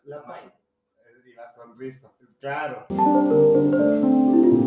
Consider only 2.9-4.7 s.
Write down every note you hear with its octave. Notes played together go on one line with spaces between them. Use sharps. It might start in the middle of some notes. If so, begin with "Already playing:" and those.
Already playing: F2 G3 A#3
A5
D4
C5
D3 A#4
D3 C5
C5
A3 D5
C4
G4
E4
F4
A#2